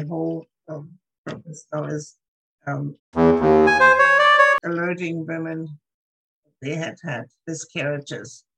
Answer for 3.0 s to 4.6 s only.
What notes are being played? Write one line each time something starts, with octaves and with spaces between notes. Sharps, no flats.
E2
D#2
G#5
C5
C#5
D5
C#5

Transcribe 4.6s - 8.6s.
alerting women they had had miscarriages